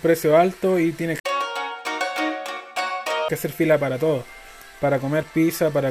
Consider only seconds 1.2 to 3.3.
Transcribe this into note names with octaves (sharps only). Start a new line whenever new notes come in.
C#4 F#4 C#5
A#4
C#4 F#4
A#3 D#4 F#4 A#4
C#5 F#5
A#3 D#4 F#4
A#3 F#4
A#3 F#4 C#5 F#5
A#3 C#4 F#4 A#4 D#5